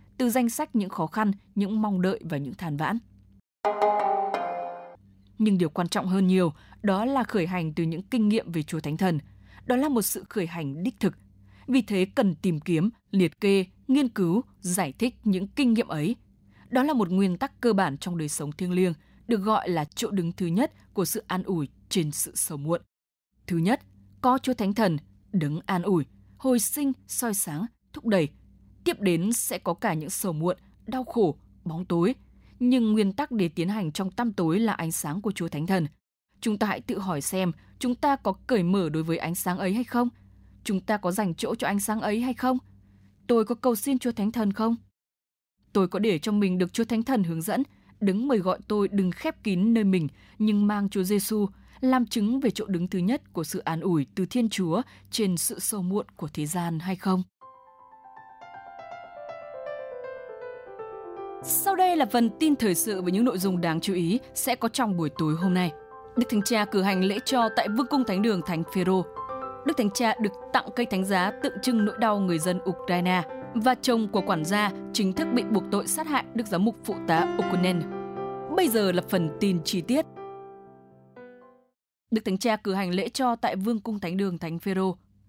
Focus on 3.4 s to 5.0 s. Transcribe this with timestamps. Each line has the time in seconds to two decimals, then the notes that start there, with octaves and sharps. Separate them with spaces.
3.65 G#3 G#4
3.82 G#3 G#4
3.99 G3 G4
4.34 F3 F4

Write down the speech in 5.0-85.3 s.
Nhưng điều quan trọng hơn nhiều, đó là khởi hành từ những kinh nghiệm về Chúa Thánh Thần. Đó là một sự khởi hành đích thực. Vì thế cần tìm kiếm, liệt kê, nghiên cứu, giải thích những kinh nghiệm ấy. Đó là một nguyên tắc cơ bản trong đời sống thiêng liêng, được gọi là chỗ đứng thứ nhất của sự an ủi trên sự sầu muộn. Thứ nhất, có Chúa Thánh Thần, đứng an ủi, hồi sinh, soi sáng, thúc đẩy. Tiếp đến sẽ có cả những sầu muộn, đau khổ, bóng tối. Nhưng nguyên tắc để tiến hành trong tăm tối là ánh sáng của Chúa Thánh Thần. Chúng ta hãy tự hỏi xem chúng ta có cởi mở đối với ánh sáng ấy hay không? Chúng ta có dành chỗ cho ánh sáng ấy hay không? Tôi có cầu xin Chúa Thánh Thần không? Tôi có để cho mình được Chúa Thánh Thần hướng dẫn, đứng mời gọi tôi đừng khép kín nơi mình, nhưng mang Chúa Giêsu làm chứng về chỗ đứng thứ nhất của sự an ủi từ Thiên Chúa trên sự sâu muộn của thế gian hay không? Sau đây là phần tin thời sự với những nội dung đáng chú ý sẽ có trong buổi tối hôm nay. Đức Thánh Cha cử hành lễ cho tại Vương cung Thánh đường, Thánh Phêrô. Đức Thánh Cha được tặng cây thánh giá tượng trưng nỗi đau người dân Ukraine và chồng của quản gia chính thức bị buộc tội sát hại Đức Giám mục Phụ tá Okunen. Bây giờ là phần tin chi tiết. Đức Thánh Cha cử hành lễ cho tại Vương cung Thánh đường, Thánh Phêrô.